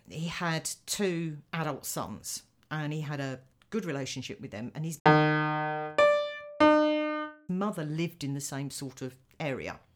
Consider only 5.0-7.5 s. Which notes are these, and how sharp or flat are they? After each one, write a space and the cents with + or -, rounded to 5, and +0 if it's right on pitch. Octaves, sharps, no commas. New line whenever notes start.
D#3 -35
D5 +0
D#4 -45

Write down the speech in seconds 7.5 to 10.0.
mother lived in the same sort of area.